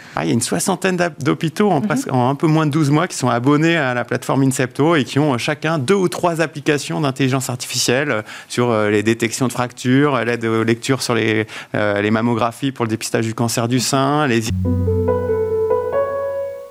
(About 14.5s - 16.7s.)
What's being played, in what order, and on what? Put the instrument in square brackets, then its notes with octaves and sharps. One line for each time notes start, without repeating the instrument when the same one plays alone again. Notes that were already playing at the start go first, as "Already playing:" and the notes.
Already playing: [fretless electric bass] F#2 F#3
[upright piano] B3
A4
B4
A4
A4
B4
C#5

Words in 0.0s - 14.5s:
Ah, Il y a une soixantaine d'hôpitaux en, mmh. en, un peu moins de 12 mois qui sont abonnés à la plateforme Incepto et qui ont chacun deux ou trois applications d'intelligence artificielle sur les détections de fractures l'aide aux lectures sur les, euh, les, mammographies pour le dépistage du cancer du sein, les